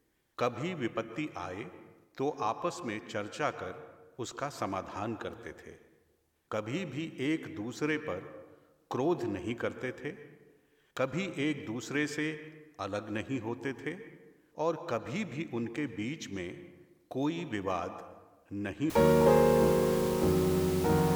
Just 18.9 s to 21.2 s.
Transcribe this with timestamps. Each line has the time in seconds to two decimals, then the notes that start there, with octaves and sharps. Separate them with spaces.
18.95 D#2 D#3 F#3 A#4 C#5
19.21 A#4
19.26 G#4 C5
19.58 D#2 D#3 F#3
20.21 F2 D#3 F#3
20.84 F2 D#3 F#3 F#4 A#4